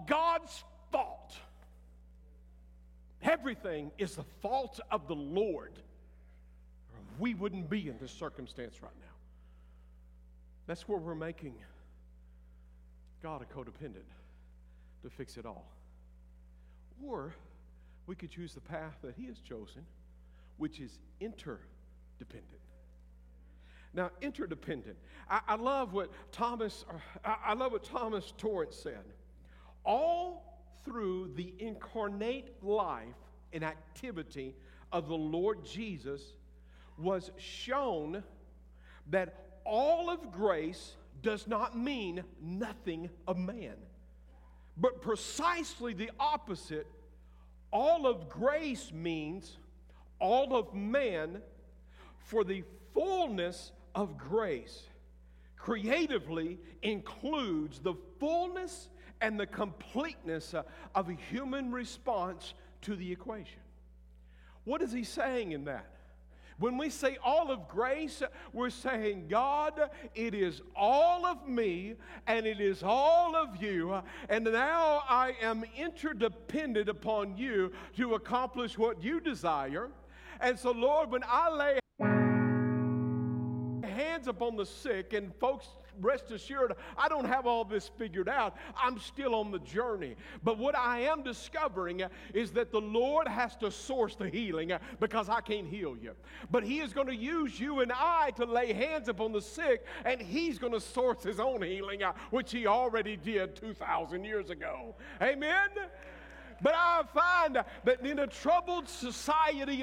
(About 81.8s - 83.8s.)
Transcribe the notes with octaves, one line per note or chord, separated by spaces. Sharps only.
G#2 B2 G#3 C#4